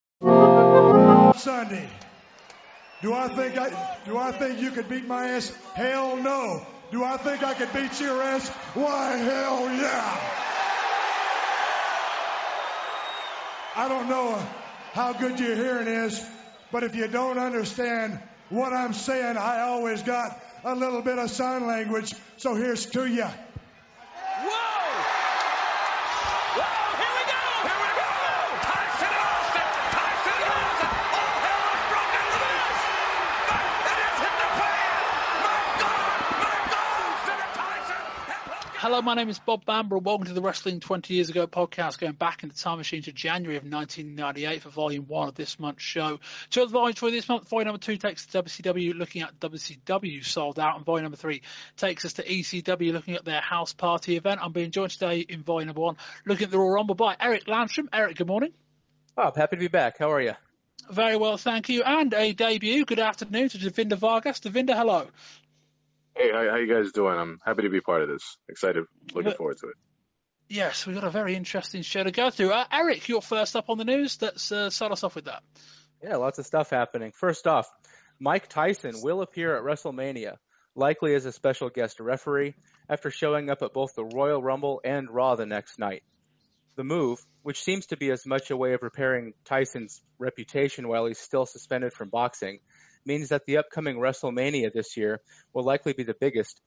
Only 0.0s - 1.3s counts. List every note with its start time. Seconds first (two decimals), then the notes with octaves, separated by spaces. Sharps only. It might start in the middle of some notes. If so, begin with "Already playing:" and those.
0.23 C3 F3 A#3 F#4
0.40 G#4
0.57 A#4
0.74 C5
0.91 A#2 F3 G#3 C4 G#4
1.08 G#4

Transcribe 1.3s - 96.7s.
Sunday. Do I think I do I think you could beat my ass? Hell no. Do I think I could beat your ass? Why hell yeah. I don't know how good your hearing is, but if you don't understand what I'm saying, I always got a little bit of sign language, so here's to you. Hello, my name is Bob Bamber. Welcome to the Wrestling 20 Years Ago podcast, going back in the time machine to January of 1998 for volume one of this month's show. Two of the volumes for this month, volume number two takes us to WCW, looking at WCW Souled Out, and volume number three takes us to ECW, looking at their house party event. I'm being joined today in volume number one, looking at the Royal Rumble by Eric Landstrom. Eric, good morning. Bob, happy to be back. How are you? Very well, thank you. And a debut, good afternoon to Davinder Vargas. Davinder, hello. Hey, how, how you guys doing? I'm happy to be part of this. Excited, looking But- forward to it. Yes, we've got a very interesting show to go through. Uh, Eric, you're first up on the news. Let's uh, start us off with that. Yeah, lots of stuff happening. First off, Mike Tyson will appear at WrestleMania, likely as a special guest referee, after showing up at both the Royal Rumble and Raw the next night. The move, which seems to be as much a way of repairing Tyson's reputation while he's still suspended from boxing, means that the upcoming WrestleMania this year will likely be the biggest